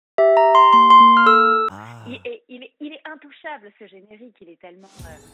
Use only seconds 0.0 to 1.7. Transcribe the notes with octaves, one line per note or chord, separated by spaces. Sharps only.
G4 E5
A#5
G4
C6
A#3 C6
C6
A#3
F6
A4 E6